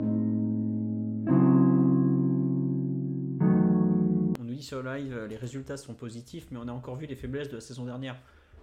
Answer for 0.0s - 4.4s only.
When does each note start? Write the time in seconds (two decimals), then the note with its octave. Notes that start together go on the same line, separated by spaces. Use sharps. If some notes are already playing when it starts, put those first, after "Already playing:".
Already playing: A2 G#3 C4 D#4
1.27 C#3 F#3 C4 E4
3.40 E2 D#3 F#3 A3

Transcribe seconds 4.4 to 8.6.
On nous dit sur live, euh, les résultats sont positifs, mais on a encore vu les faiblesses de la saison dernière.